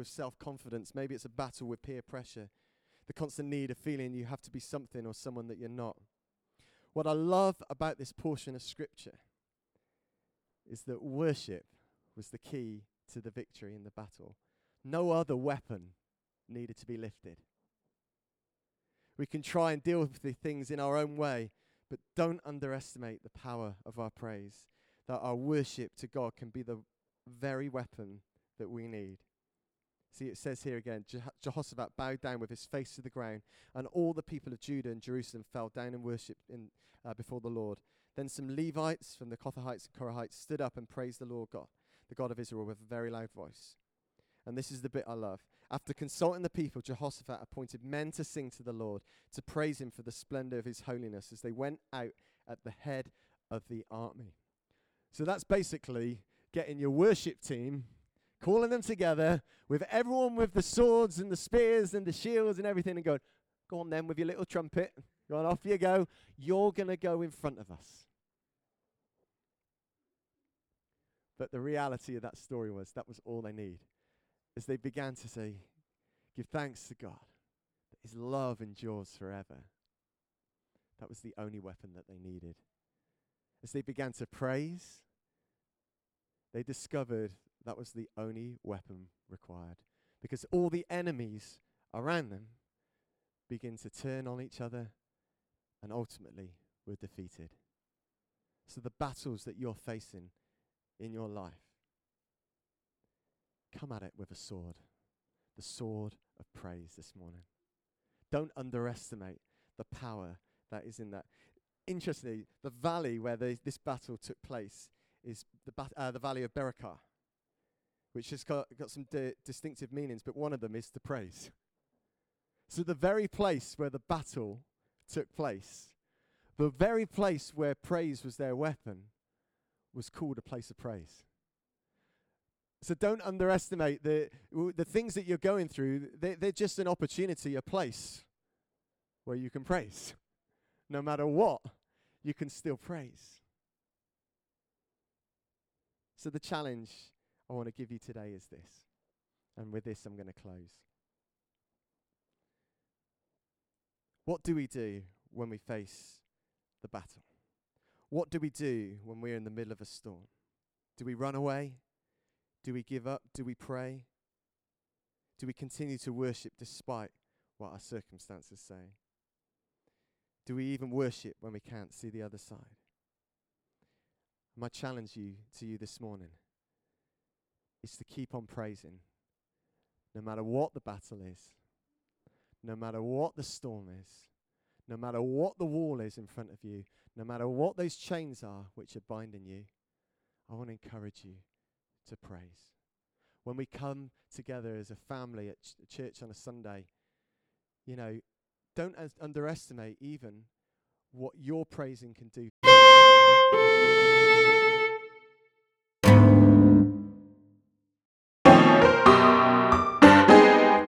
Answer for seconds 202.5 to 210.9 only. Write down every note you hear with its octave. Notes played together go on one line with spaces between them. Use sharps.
C5
A4
D2 G#2 B3
B2 D#3 F3 A3 C4 C#4
A#4 C5
F#2 B2 G4 C6 D#6
D6
G2 D4 C5 A5
G3 G#3 B3 C4 D#4 G#4